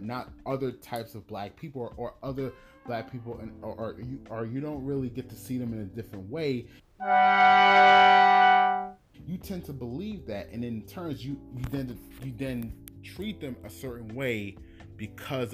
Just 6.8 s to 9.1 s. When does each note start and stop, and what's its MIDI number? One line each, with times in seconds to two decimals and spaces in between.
7.02 8.93 55
7.02 8.93 78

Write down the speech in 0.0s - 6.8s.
not other types of black people or, or other black people, and or, or, you or you don't really get to see them in a different way.